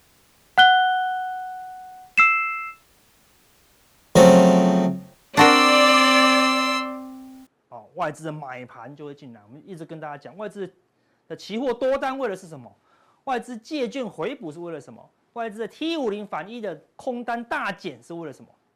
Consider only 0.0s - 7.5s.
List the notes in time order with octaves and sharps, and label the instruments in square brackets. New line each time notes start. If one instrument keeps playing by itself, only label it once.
[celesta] F#5 F#6 G7
E6 C7 E7
[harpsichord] C#3 F3 F#3 A3 C4 F#4
[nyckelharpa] C4 [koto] D4 F#4 A#4 [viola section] D5 [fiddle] C6 E6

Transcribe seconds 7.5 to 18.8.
哦，外资的买盘就会进来。我们一直跟大家讲，外资的期货多单为的是什么？外资借券回补是为了什么？外资的 T 五零反一的空单大减是为了什么？